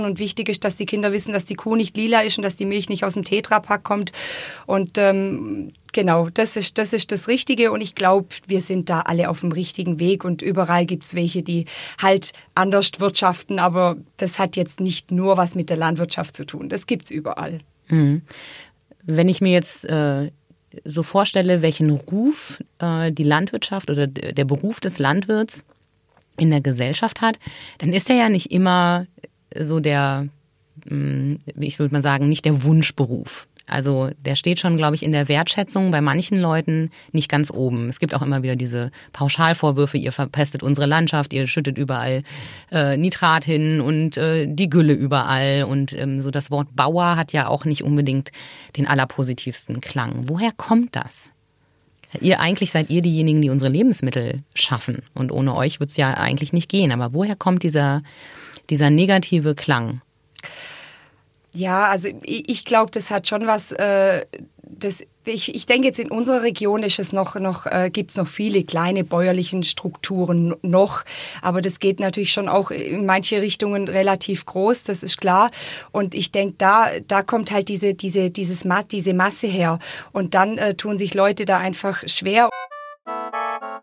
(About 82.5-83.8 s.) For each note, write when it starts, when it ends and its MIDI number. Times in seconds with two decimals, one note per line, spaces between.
82.51 82.64 72
82.51 82.64 78
82.71 82.93 74
83.07 83.28 57
83.07 83.28 59
83.07 83.28 64
83.07 83.28 76
83.07 83.28 88
83.33 83.56 58
83.33 83.56 69
83.33 83.56 74
83.33 83.56 76
83.33 83.56 80
83.33 83.56 85
83.61 83.76 57
83.61 83.76 60
83.61 83.76 73
83.61 83.76 89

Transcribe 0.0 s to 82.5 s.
Und wichtig ist, dass die Kinder wissen, dass die Kuh nicht lila ist und dass die Milch nicht aus dem Tetrapack kommt. Und ähm, genau, das ist, das ist das Richtige. Und ich glaube, wir sind da alle auf dem richtigen Weg. Und überall gibt es welche, die halt anders wirtschaften, aber das hat jetzt nicht nur was mit der Landwirtschaft zu tun, das gibt es überall. Mhm. Wenn ich mir jetzt äh, so vorstelle, welchen Ruf äh, die Landwirtschaft oder der Beruf des Landwirts in der Gesellschaft hat, dann ist er ja nicht immer so der, mm, ich würde mal sagen, nicht der Wunschberuf. Also der steht schon, glaube ich, in der Wertschätzung bei manchen Leuten nicht ganz oben. Es gibt auch immer wieder diese Pauschalvorwürfe, ihr verpestet unsere Landschaft, ihr schüttet überall äh, Nitrat hin und äh, die Gülle überall. Und ähm, so das Wort Bauer hat ja auch nicht unbedingt den allerpositivsten Klang. Woher kommt das? Ihr eigentlich seid ihr diejenigen, die unsere Lebensmittel schaffen. Und ohne euch wird es ja eigentlich nicht gehen. Aber woher kommt dieser, dieser negative Klang? Ja, also ich, ich glaube, das hat schon was, äh, das ich, ich denke jetzt in unserer Region ist es noch, noch äh, gibt es noch viele kleine bäuerlichen Strukturen noch, aber das geht natürlich schon auch in manche Richtungen relativ groß, das ist klar. Und ich denke, da, da kommt halt diese, diese, dieses, diese Masse her. Und dann äh, tun sich Leute da einfach schwer.